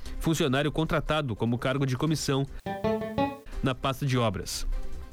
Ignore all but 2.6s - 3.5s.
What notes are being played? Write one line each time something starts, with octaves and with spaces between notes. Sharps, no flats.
G3
A3
A3
C#4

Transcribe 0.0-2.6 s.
funcionário contratado como cargo de comissão